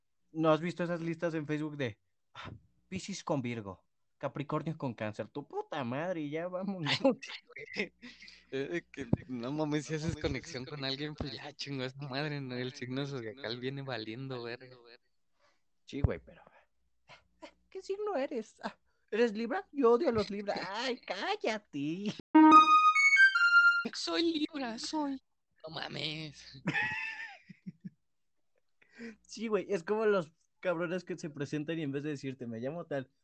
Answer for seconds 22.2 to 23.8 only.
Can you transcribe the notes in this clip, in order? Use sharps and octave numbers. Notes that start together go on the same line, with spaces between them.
D#4
D#6
C#7
G6
F6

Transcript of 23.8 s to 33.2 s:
Soy Libra, soy. No mames. Sí, güey, es como los cabrones que se presentan y en vez de decirte, me llamo tal,